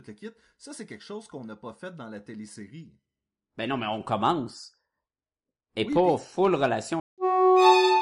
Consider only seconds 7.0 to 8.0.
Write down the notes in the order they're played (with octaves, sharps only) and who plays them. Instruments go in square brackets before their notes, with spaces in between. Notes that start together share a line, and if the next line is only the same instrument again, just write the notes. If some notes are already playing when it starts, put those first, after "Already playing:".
[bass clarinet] F#4
[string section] A5 D#6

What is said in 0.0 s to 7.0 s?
le kit. Ça, c'est quelque chose qu'on n'a pas fait dans la télésérie. Ben non, mais on commence. Et Oui, pas mais- full relation